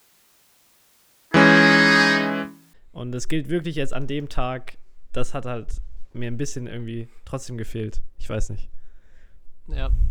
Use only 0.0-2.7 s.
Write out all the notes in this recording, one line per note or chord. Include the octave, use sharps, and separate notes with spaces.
E3 G#3 C#4 D#4 G#4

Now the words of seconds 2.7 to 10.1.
und es gilt wirklich jetzt an dem Tag, das hat halt mir ein bisschen irgendwie trotzdem gefehlt. Ich weiß nicht. Ja,